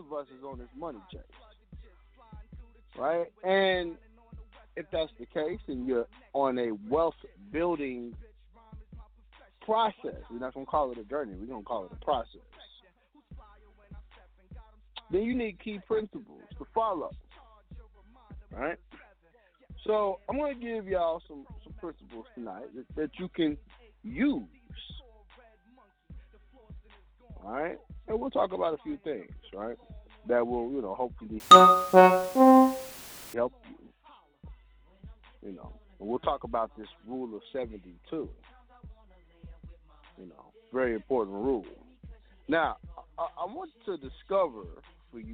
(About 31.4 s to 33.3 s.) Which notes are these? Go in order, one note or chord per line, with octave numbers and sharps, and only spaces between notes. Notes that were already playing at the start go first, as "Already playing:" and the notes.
F#3 D#6
F#3
C4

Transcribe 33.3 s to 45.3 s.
help you. You know, and we'll talk about this rule of seventy too. You know, very important rule. Now, I, I want to discover for you